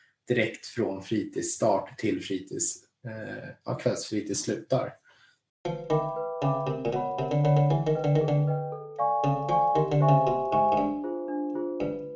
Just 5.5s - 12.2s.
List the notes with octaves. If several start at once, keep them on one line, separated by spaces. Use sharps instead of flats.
F3 B4
D#3 E5 G5 B5 D6
B4
C#3 E5 G5 B5 D6
C3 A#4
A#2
B2 C#5 F#5 B5
C3 A#4
D3
D3 C#5 F#5 B5
D3
E3 G#4
D#3
B4 D#5 G5
D3
D#3
G#4
D3
B4 D#5 G5
A4
D5 F5 G#5 C#6
C#3 A4
F3 D5 F5 G#5 C#6
D#3 G4
D3
C5 E5 G#5 C#6
C#3
B2 G4
G#2 C5 E5 G#5 C#6
G#2
G2 D4
F4 G#4 C5
D4
F4 G#4 C5
G2 B4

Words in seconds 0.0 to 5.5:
direkt från fritidsstart till fritids, eh, kvällsfritids slutar.